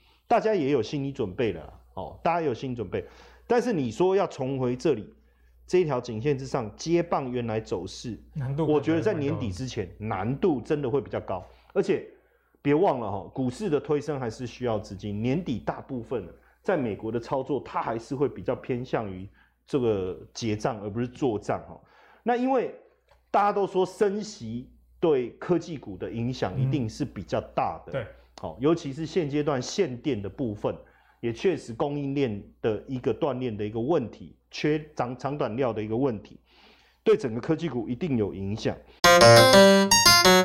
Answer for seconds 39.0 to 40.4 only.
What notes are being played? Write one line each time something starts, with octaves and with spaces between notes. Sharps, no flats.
F3
A#2
C4
G3
A#5
F4
F#3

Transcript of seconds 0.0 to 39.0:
大家也有心理准备了哦，大家有心理准备。但是你说要重回这里这一条颈线之上接棒原来走势，难度我觉得在年底之前难度真的会比较高，而且。别忘了哈，股市的推升还是需要资金。年底大部分在美国的操作，它还是会比较偏向于这个结账，而不是做账哈。那因为大家都说升息对科技股的影响一定是比较大的，对，好，尤其是现阶段限电的部分，也确实供应链的一个断裂的一个问题，缺长长短料的一个问题，对整个科技股一定有影响。